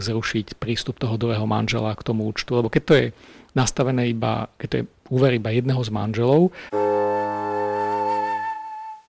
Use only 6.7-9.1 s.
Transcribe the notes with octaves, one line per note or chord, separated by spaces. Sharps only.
G#2 A5